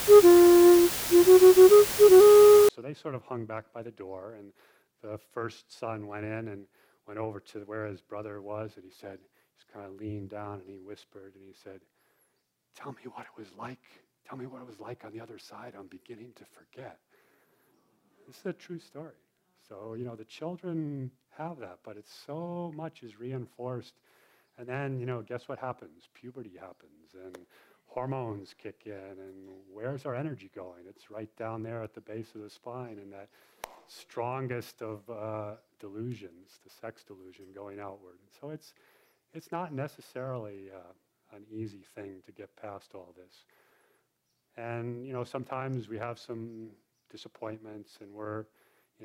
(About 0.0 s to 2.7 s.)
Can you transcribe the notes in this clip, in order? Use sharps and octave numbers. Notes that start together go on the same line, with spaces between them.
G#4
F4
F4
F#4
F#4
F#4
G#4
G#4
F#4
G#4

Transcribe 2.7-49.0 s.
So they sort of hung back by the door, and the first son went in and went over to where his brother was, and he said, he's kind of leaned down and he whispered and he said, Tell me what it was like. Tell me what it was like on the other side. I'm beginning to forget. This is a true story. So, you know, the children have that, but it's so much is reinforced. And then, you know, guess what happens? Puberty happens and hormones kick in. And where's our energy going? It's right down there at the base of the spine in that strongest of uh, delusions, the sex delusion going outward. And so it's, it's not necessarily uh, an easy thing to get past all this. And, you know, sometimes we have some disappointments and we're, you